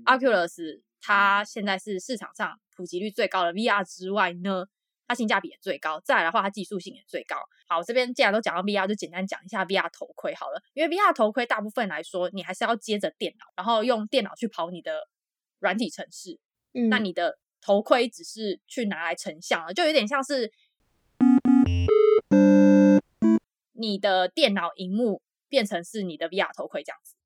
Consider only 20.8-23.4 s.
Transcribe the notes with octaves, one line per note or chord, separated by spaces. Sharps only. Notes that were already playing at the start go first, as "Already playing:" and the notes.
B3 C#4
B3 C#4
F2
G#4 A4
G3 D4 C5
A3 E4